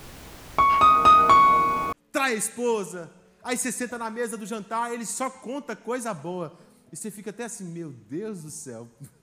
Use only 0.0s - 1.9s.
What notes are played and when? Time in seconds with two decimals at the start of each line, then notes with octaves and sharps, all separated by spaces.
0.58 C#6
0.81 D#6
1.05 D#6
1.29 C#6